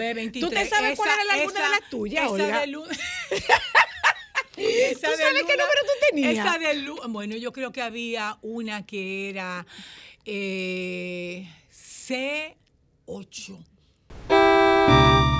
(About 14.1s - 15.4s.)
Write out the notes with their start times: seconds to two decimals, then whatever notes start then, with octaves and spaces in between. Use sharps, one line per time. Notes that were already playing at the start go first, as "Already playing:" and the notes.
14.30 E4 G4
14.88 C#2 B2 D4 A#5 D6